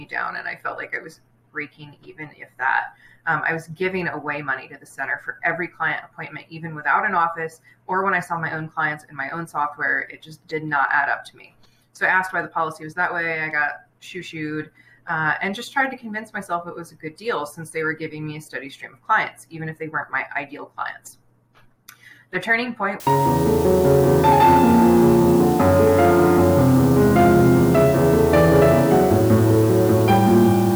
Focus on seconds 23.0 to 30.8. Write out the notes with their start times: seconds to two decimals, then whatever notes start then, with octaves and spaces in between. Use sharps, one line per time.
23.07 C#3 A#5
23.25 E2
23.46 A3
23.65 F#3
23.85 C#3
24.04 E2
24.23 C#3 A5
24.32 G#5
24.40 F2 A5
24.63 A#3
24.82 F3
25.02 C#3
25.21 F2
25.40 D3
25.60 F#2
25.79 A3
25.98 F3 F5
26.18 D3
26.38 F#2
26.57 C3
26.76 E2
26.96 G#3
27.15 F3 F5
27.36 C3
27.55 E2
27.74 C#3 E5
27.94 E2
28.13 A3
28.33 E3 D5
28.52 C#3
28.62 E5
28.71 E2
28.91 F#3 F#5
29.11 A2
29.30 A2
29.50 A3
29.70 F#3
29.89 A2
30.08 G3 G5
30.27 A#2
30.47 A#2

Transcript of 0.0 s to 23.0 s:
me down, and I felt like I was breaking even if that. Um, I was giving away money to the center for every client appointment, even without an office, or when I saw my own clients in my own software, it just did not add up to me. So I asked why the policy was that way. I got shoo shooed uh, and just tried to convince myself it was a good deal since they were giving me a steady stream of clients, even if they weren't my ideal clients. The turning point